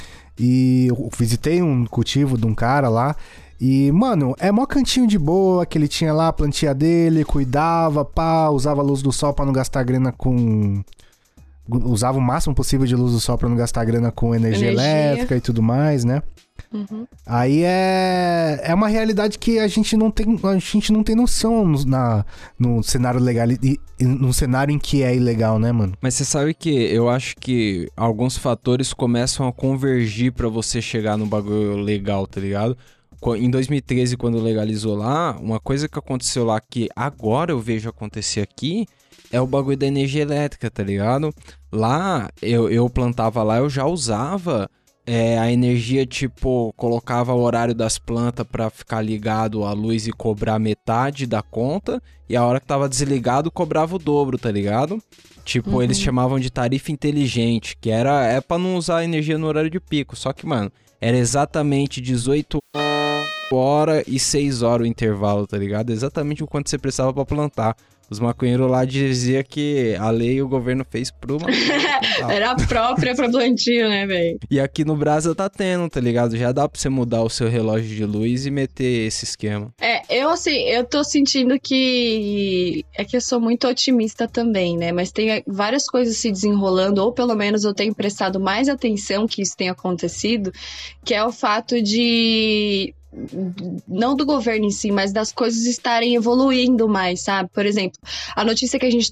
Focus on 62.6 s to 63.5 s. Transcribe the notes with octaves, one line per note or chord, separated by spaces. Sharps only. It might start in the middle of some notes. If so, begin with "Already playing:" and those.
D3 D#5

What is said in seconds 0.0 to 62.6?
E eu visitei um cultivo de um cara lá. E, mano, é mó cantinho de boa que ele tinha lá, a plantinha dele, cuidava, pá, usava a luz do sol para não gastar grana com usava o máximo possível de luz do sol para não gastar grana com energia, energia, elétrica e tudo mais, né? Uhum. Aí é, é uma realidade que a gente não tem, a gente não tem noção no, na, no cenário legal e no cenário em que é ilegal, né, mano? Mas você sabe que eu acho que alguns fatores começam a convergir para você chegar no bagulho legal, tá ligado? Em 2013, quando legalizou lá, uma coisa que aconteceu lá que agora eu vejo acontecer aqui é o bagulho da energia elétrica, tá ligado? Lá, eu, eu plantava lá, eu já usava é, a energia, tipo, colocava o horário das plantas para ficar ligado à luz e cobrar metade da conta, e a hora que tava desligado, cobrava o dobro, tá ligado? Tipo, uhum. eles chamavam de tarifa inteligente, que era é para não usar energia no horário de pico. Só que, mano, era exatamente 18